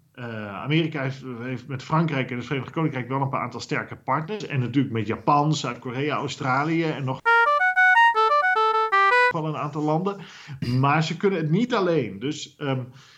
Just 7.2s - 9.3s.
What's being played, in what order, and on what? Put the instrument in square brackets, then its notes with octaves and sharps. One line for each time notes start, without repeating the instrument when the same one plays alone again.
[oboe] A#4
D5
F#5
F#5
A#5
A4
D5
F#5
A4
A4
G4
B4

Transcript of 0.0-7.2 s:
Uh, Amerika heeft, met Frankrijk en het Verenigd Koninkrijk wel een paar aantal sterke partners. En natuurlijk met Japan, Zuid-Korea, Australië en nog